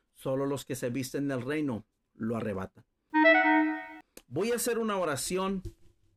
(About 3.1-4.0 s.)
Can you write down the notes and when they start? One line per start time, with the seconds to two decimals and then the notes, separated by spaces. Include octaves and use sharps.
3.14 D#4
3.24 E5
3.34 F#5
3.44 D#4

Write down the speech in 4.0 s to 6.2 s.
Voy a hacer una oración